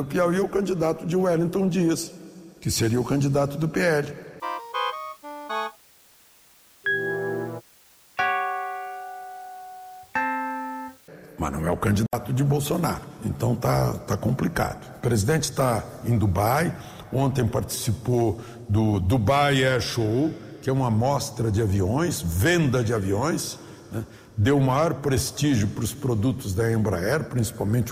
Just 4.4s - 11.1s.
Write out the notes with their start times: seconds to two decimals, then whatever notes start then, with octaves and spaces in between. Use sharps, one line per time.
4.42 D#4 F4 C5 A#5 B5 D6
4.59 A#4
4.74 G#4 B4 C5 C6 C#6
4.92 D#5 C#6
5.23 D4
5.50 A3 G#5 C#6 D#6 F#6
6.86 A#2 E3 G4 G#6
8.19 G4 C#5 F#5
10.15 C4 A5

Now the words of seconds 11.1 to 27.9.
mas não é o candidato de Bolsonaro. Então tá, tá complicado. O presidente está em Dubai, ontem participou do Dubai Air Show, que é uma mostra de aviões, venda de aviões. Deu maior prestígio para os produtos da Embraer, principalmente